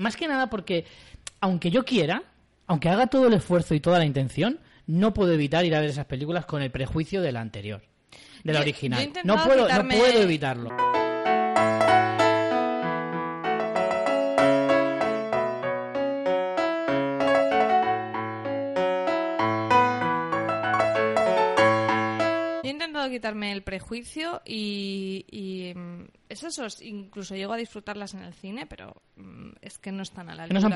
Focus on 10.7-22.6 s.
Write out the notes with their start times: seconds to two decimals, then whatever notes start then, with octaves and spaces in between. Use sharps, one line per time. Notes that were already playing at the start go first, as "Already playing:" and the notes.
Already playing: B2
10.78 B4 B5
10.94 E4 A4 A5
11.25 A3 F#4 F#5
11.56 A2 E5
11.81 E5
11.88 A2 F#4 F#5
12.19 E4 A4 A5
12.51 B3
12.82 E3
13.12 E3
13.44 A3 F#4 F#5
13.60 E5
13.75 F#3 E5
13.91 E5
14.06 C#4 E5
14.38 C#3 E5
14.69 E4 C#5
15.00 A3 E5
15.32 B2 E5
15.63 B2 C#5
15.95 C#4
16.26 F#3
16.57 E4
16.88 C#3
17.20 C#4 E5
17.27 C#5
17.35 E5
17.51 A3 F#5
17.60 E5
17.69 F#4 F#5
17.82 A2 F#4 F#5
18.14 A2
18.45 C#4
18.76 F#3
19.07 E4
19.39 A2
19.70 B3 B4 B5
20.01 E3 B4 B5
20.32 A2 C#5 C#6
20.49 E5 E6
20.63 A2 F#5 F#6
20.74 C#6
20.79 E5 E6
20.95 A3 C#5
21.16 E5
21.26 F#3
21.37 A4 A5
21.57 A2 C#5 C#6
21.89 A2
22.20 E4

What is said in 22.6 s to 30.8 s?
Yo he intentado quitarme el prejuicio y, y mm, es eso, incluso llego a disfrutarlas en el cine, pero mm, es que no están a la Que no son altura.